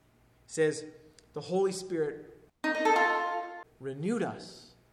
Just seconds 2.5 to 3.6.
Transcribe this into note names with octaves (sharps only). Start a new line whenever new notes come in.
D#4
D#5
A4
F4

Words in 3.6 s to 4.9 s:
renewed us,